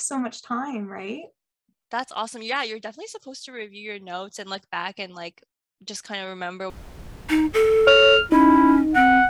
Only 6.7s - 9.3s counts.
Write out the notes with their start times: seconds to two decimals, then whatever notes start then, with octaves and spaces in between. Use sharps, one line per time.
7.30 D#4
7.54 A4
7.87 C#5 F6
8.32 C#4 D#4 E4
8.95 C4 F#5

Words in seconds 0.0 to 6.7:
so much time right? That's awesome. Yeah you're definitely supposed to review your notes and look back and like just kind of remember